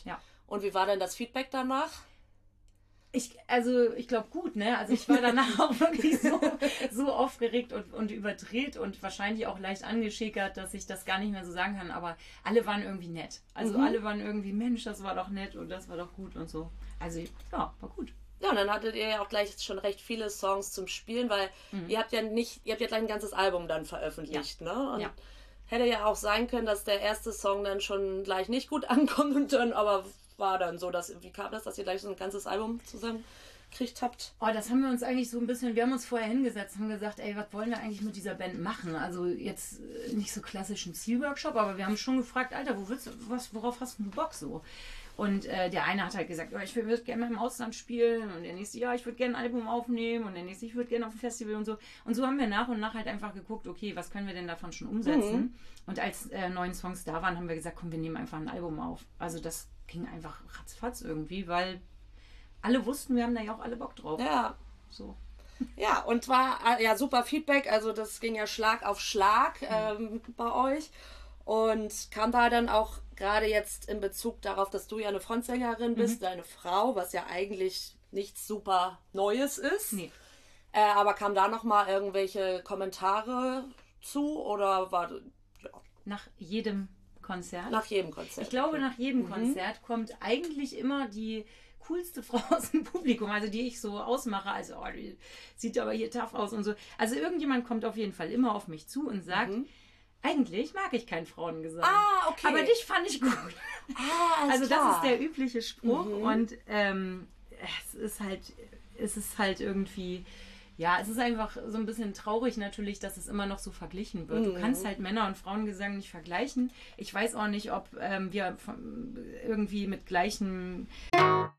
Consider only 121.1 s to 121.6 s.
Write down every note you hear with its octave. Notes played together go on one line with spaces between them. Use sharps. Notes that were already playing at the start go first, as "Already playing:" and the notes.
F4
G#2 D#3 F#4